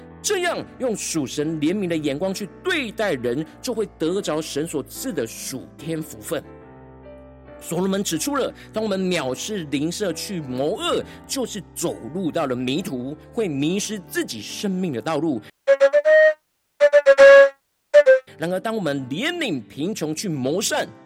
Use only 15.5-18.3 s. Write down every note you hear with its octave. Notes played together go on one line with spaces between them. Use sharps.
C#5
C#5
D5
D#5
D5
D5
C#5
C#5
D5
C5